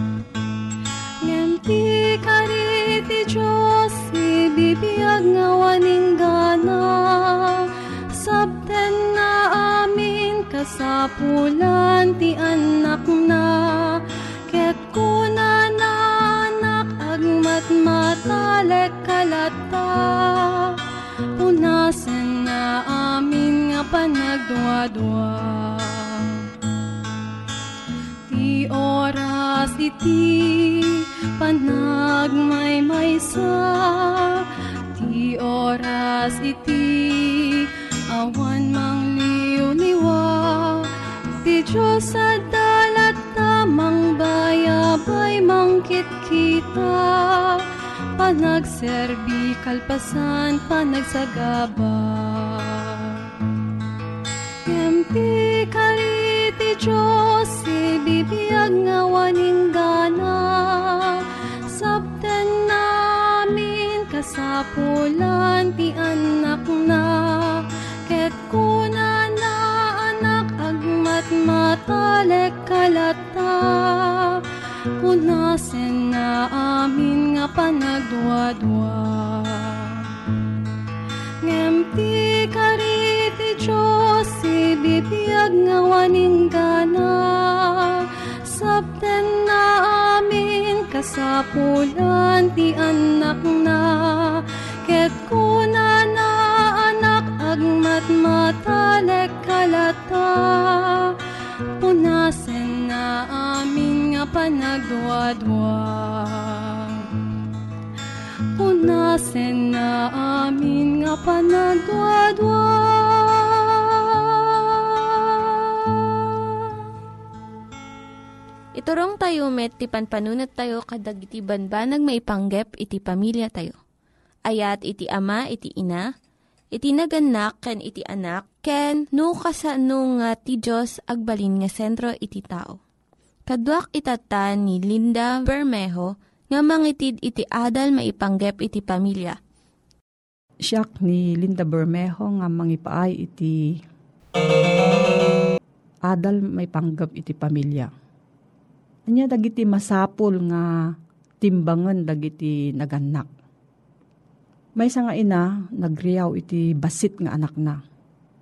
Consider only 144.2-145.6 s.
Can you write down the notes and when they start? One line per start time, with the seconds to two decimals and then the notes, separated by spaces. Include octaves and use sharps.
144.35 D#3 F3
144.49 D#3 F3
144.63 D#3 F3
144.77 E3 F#3
144.91 F3 G3
145.05 E3 F#3
145.20 E3 F#3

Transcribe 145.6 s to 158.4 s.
adal may panggap iti pamilya. Anya dagiti masapul nga timbangan dagiti naganak. May nga ina nagriyaw iti basit nga anak na.